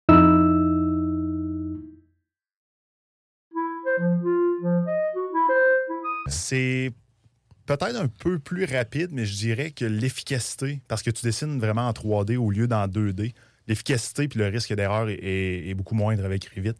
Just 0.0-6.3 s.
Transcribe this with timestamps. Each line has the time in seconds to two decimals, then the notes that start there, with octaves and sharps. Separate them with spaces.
0.09 F2 D#4 E4 E6
3.54 E4
3.85 C5
3.99 F3
4.23 F4
4.60 F3
4.87 D#5
5.15 F#4
5.32 E4
5.49 C5
5.89 E4
6.04 D#6